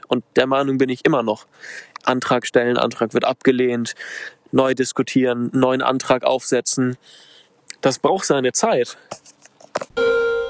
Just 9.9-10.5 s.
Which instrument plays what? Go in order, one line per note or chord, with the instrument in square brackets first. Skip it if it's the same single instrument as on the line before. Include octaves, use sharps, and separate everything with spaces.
[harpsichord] C4 A#4